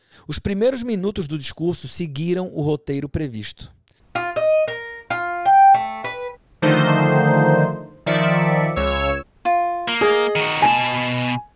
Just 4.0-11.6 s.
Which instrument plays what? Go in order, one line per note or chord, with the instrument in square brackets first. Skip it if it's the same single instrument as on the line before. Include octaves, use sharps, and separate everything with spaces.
[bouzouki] F4
D#5
A#4
F4
G5
A3
B4
[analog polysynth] D3 D#3 F3 A3 D#4 C5
D#3 F3 D5 E5 C#7
C#2 C#5 E6
[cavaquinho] F4
[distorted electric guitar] A#3
[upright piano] G#4 [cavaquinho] D#5
[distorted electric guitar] D#3 F#4
[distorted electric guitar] B2 A5 [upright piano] G#5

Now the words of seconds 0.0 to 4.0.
Os primeiros minutos do discurso seguiram o roteiro previsto.